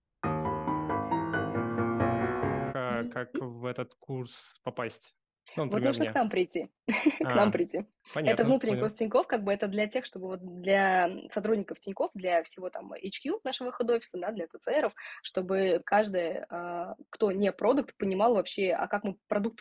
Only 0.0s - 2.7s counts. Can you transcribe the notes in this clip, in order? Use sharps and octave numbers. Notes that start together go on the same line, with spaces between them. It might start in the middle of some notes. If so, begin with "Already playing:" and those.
D#2 D#6
D#2 B5
D#3 B5
G#1 B5
E3 A#5
G#1 F#6
A#2
A#2
B1
B2
C#2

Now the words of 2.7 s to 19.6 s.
а, как в этот курс попасть? Ну, вот нужно к нам прийти, к нам прийти. Понятно, это внутренний понял. курс Тинькофф, как бы это для тех, чтобы вот для сотрудников Тинькофф, для всего там HQ нашего хед-офиса, да, для ТЦРов, чтобы каждый, а, кто не продукт, понимал вообще, а как мы продукт